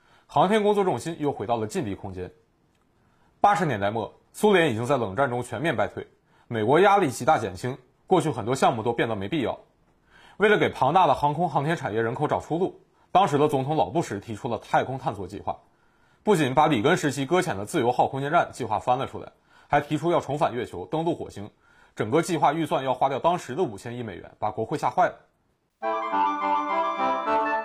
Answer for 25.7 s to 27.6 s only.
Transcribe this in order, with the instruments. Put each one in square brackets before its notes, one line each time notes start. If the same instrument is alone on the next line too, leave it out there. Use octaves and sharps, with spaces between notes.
[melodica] A3 E4 G5
D6
C6
G3 D4
D6
G3 D4 C6
D6
G3 E4 C6
D6
G3 C4 E4
A3 D4 E6
A5